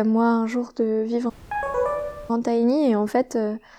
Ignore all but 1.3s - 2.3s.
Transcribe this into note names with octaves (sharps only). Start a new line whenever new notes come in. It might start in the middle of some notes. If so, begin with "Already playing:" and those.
G#5
C#5
B4
D5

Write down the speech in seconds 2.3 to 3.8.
en tiny. Et en fait